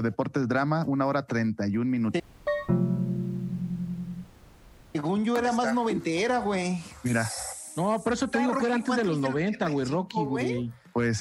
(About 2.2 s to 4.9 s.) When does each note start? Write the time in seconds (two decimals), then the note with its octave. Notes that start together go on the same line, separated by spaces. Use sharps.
2.47 D5 C#6 A#6
2.69 C3 F3 F#3 A3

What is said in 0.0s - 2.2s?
Deportes Drama, una hora 31 minutos.